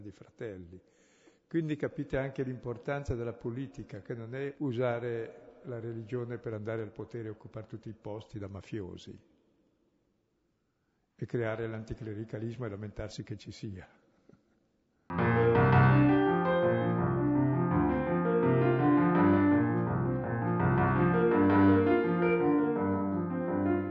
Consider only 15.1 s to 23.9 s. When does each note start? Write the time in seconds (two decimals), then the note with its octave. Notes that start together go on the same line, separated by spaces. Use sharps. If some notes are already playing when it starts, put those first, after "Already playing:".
Already playing: F2
15.18 A#2
15.36 A#3
15.55 C2
15.73 C2
15.90 D4
16.09 G4
16.27 F3
16.45 C5
16.63 A#2
16.81 F3
16.99 C2
17.17 D4
17.35 C3
17.53 F3
17.71 D2
17.89 C4
18.07 F3
18.25 A#3
18.43 C3
18.61 F4
18.79 D3
18.97 F3
19.15 G2
19.33 D4
19.51 A#2
19.70 F3
19.87 C2
20.05 C4
20.24 A#2
20.42 F3
20.60 C2
20.78 C2
20.95 F3
21.14 A#3
21.31 G2
21.50 G2
21.68 A#3
21.86 F4
22.04 F3
22.22 A#4
22.40 D3
22.58 A#3
22.76 G2
22.94 G2
23.12 F3
23.30 C4
23.48 G2
23.66 F4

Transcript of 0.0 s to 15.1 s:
di fratelli. Quindi capite anche l'importanza della politica, che non è usare la religione per andare al potere e occupare tutti i posti da mafiosi e creare l'anticlericalismo e lamentarsi che ci sia.